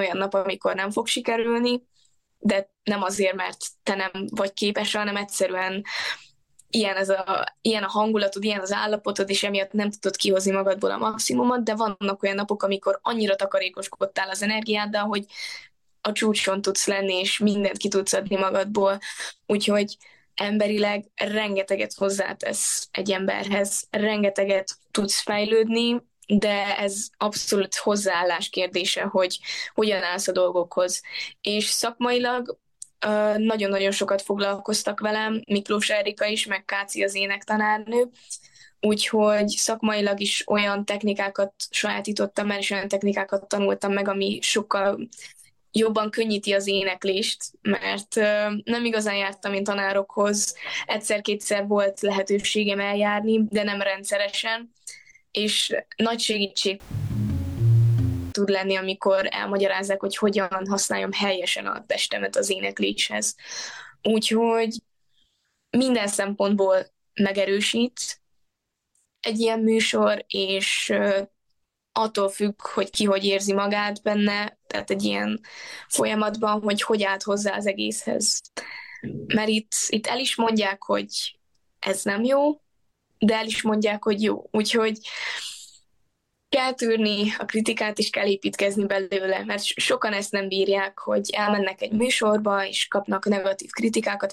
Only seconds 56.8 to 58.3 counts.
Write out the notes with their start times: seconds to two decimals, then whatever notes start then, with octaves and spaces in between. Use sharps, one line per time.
56.91 G#2 D3
57.10 A1 G#3
57.27 F2 C#3
57.57 A#2
57.98 F2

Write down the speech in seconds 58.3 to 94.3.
tud lenni, amikor elmagyarázzák, hogy hogyan használjam helyesen a testemet az énekléshez. Úgyhogy minden szempontból megerősít egy ilyen műsor, és attól függ, hogy ki hogy érzi magát benne, tehát egy ilyen folyamatban, hogy hogy állt hozzá az egészhez. Mert itt, itt el is mondják, hogy ez nem jó, de el is mondják, hogy jó. Úgyhogy kell tűrni a kritikát, és kell építkezni belőle, mert sokan ezt nem bírják, hogy elmennek egy műsorba, és kapnak negatív kritikákat,